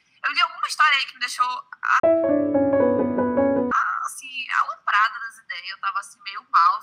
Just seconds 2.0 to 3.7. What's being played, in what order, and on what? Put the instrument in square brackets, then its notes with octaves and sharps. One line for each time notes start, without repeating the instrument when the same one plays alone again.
[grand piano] E4 E5
C#5
D4 D5
C#4 C#5
C#5
B3 B4
B3 B4
B3 B4
C#4 C#5
B3